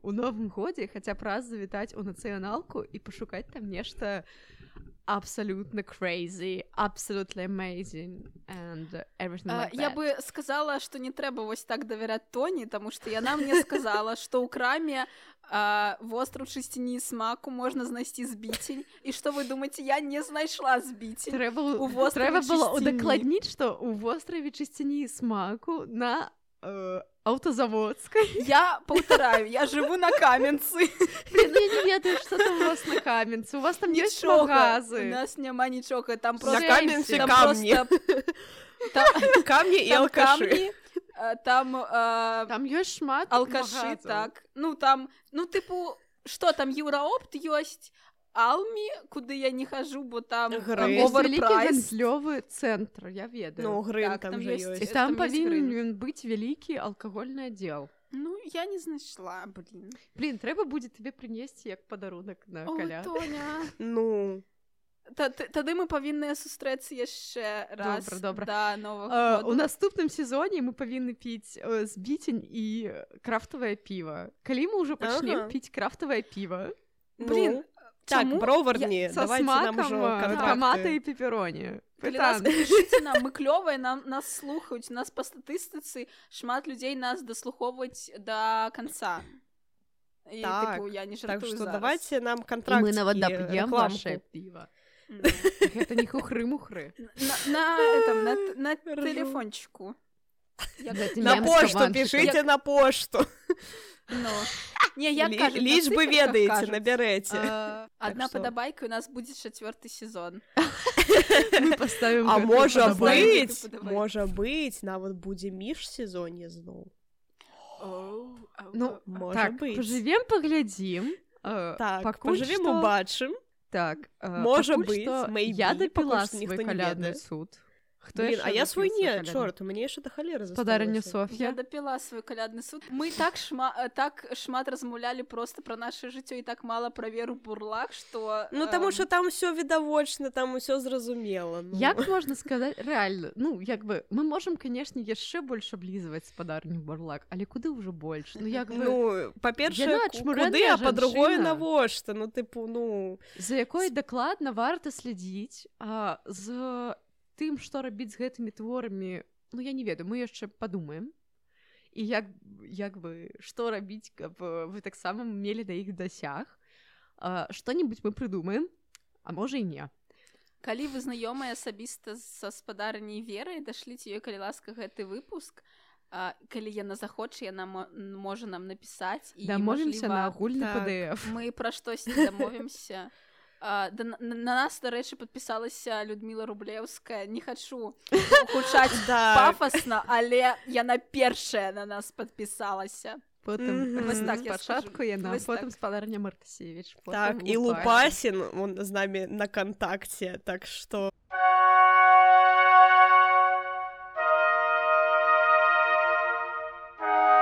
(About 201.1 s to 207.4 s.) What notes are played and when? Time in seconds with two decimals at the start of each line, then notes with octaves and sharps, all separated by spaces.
201.32 F#4 C#5 F#5
204.15 F4 A#4 D#5
206.99 D#4 G#4 D#5 F#5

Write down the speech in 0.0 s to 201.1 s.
У новым годзе хаця б раз завітаць у нацыяналку і пашукаць там нешта абсалютна crazy абсолютно amazing and everything А, like я that. бы сказала что не трэба вось так давяраць тоні тому что яна мне сказала что ў краме а, востраў чысціні смаку можна знайсці збіцень і что вы думаете я не знайшла збіцень трэба у востраве трэба было удакладніць што у востраве чысціні смаку на э, аўтазаводскай я паўтараю я жыву на каменцы. Блин, я не ведаю што там у вас на каменцы у вас там ёсць Нічога. у нас няма нічога там просто каменцы камні. просто- Та- Камни и там камні, а, там ёсць шмат алкашы так. Ну там ну тыпу что там еўраопт ёсць алмі куды я не хожу бо там ёсць гандлёвы цэнтр я ведаю. Ну, Грым Так, там там есть. там там ёсць павінен быць вялікі алкагольны аддзел ну я не знайшла блин блин трэба будзе табе прынесці як падарунак на О, каля Тоня. Ну, тады мы павінны сустрэцца яшчэ раз Добра, добра. да Uh, у наступным сезоне мы павінны піць збіцень і крафтавае піва калі мы ўжо пачнем Ага. піць крафтавае піва блин ну. Так, чаму? броварні, са давайте нам смакам ужо uh, томата контракты. і пепероні нас пішыце нам мы клёвыя нам нас слухаюць нас па статыстыцы шмат людзей нас даслухоўваць да канца і, Так, тыпу, я не Так жартую что зараз. давайте нам і контракт мы нават дап'ем ваше піва Ну. гэта не хухры-мухры на, на, этом, на, на телефончику Як- На пошту, кабанчыкам. пишите на пошту. Ну. не як Лі- кажуць, на Лічбы циферках ведаеце, кажуць. набярэце. А, Одна что- падабайка у нас будзе чацвёрты сезон мы поставим А можа падабайку. быць, падабайку. можа быць, нават будзе міжсезонне зноў. ну Можа так поживем паглядзім Э, Так, пожывем што- убачым. так э, Можа maybe, я дапіла ніхто свой не калядны ведае. суд Хто Блин, а я свой не, чорт, у мяне яшчэ да халеры засталося. Я Соф'я дапіла свой калядны суд мы так шма так шмат размаўлялі просто пра наше жыццё і так мала пра веру бурлах что Ну, таму што там усё відавочна, там усё зразумела. Ну. як можна сказаць рэальна ну як бы мы можам канешне яшчэ больш аблізваць спадарню барлак але куды ўжо больш ну як бы Ну, па-першае, куды, а жанчына. навошта? Ну, тыпу, ну... за якой дакладна варта следзіць а з тым што рабіць з гэтымі творамі ну я не ведаю мы яшчэ падумаем. І як як бы што рабіць каб э, вы таксама мелі да іх дасяг. Што-нибудь мы прыдумаем а можа і не. Калі вы знаёмыя асабіста са спадарняй верай дашліце ёй калі ласка гэты выпуск. А, калі яна захоча яна можа нам напісаць і дамовімся на агульны так. мы пра штосьці дамовімся А, да, на, на нас дарэчы подпісалася Людмила рублеўская не хачу гучаць Да. пафасна але яна першая на нас подпісалася потым Мгм. Вось так скажу. яна Вось потым так. спадарня мартасевич Так, і Лупасін, он з намі на кантакце, так што...